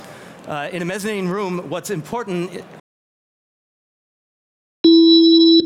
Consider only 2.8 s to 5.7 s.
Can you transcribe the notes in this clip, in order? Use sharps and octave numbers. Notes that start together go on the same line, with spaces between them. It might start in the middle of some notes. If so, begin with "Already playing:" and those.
E4